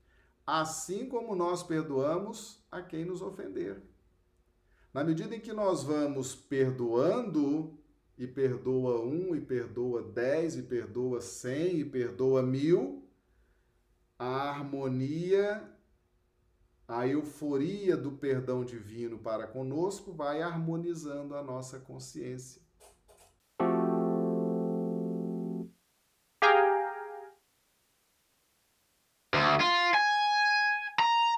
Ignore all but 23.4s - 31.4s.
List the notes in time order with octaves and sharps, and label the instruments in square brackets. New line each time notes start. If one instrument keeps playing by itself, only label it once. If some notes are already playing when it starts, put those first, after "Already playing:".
[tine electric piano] F3 A3 C4 F#4 G4 A4
[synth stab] G4 G#4 F5 G5 G#5 A#5
[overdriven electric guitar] D2
F4
G#5
A#5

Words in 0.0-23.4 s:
assim como nós perdoamos a quem nos ofender. Na medida em que nós vamos perdoando e perdoa um, e perdoa dez, e perdoa cem, e perdoa mil, a harmonia, a euforia do perdão divino para conosco vai harmonizando a nossa consciência.